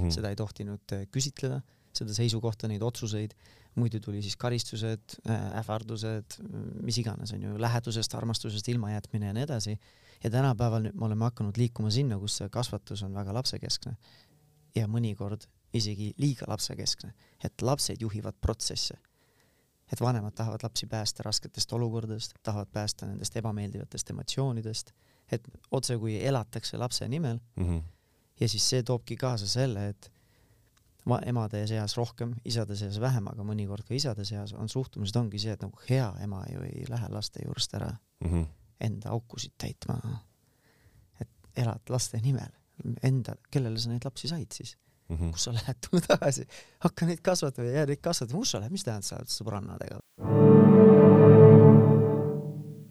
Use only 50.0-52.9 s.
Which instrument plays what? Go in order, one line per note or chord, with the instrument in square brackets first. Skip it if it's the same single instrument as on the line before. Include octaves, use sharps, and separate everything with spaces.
[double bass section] A2 D3 D#3 G3 A3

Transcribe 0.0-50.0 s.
-hmm. seda ei tohtinud äh, küsitleda, seda seisukohta, neid otsuseid, muidu tuli siis karistused äh,, ähvardused, mis iganes, on ju, lähedusest, armastusest ilmajätmine ja nii edasi. ja tänapäeval nüüd me oleme hakanud liikuma sinna, kus see kasvatus on väga lapsekeskne. ja mõnikord isegi liiga lapsekeskne, et lapsed juhivad protsesse. et vanemad tahavad lapsi päästa rasketest olukordadest, tahavad päästa nendest ebameeldivatest emotsioonidest, et otse kui elatakse lapse nimel Mm -hmm. ja siis see toobki kaasa selle, et emade seas rohkem, isade seas vähem, aga mõnikord ka isade seas on suhtumised ongi see, et nagu hea ema ju ei lähe laste juurest ära Mm -hmm. enda aukusid täitma. et elad laste nimel, enda, kellele sa neid lapsi said siis? Mm -hmm. kus sa lähed, tule tagasi, hakka neid kasvatama ja jää neid kasvatama, kus sa lähed, mis tähendab, sa oled sõbrannadega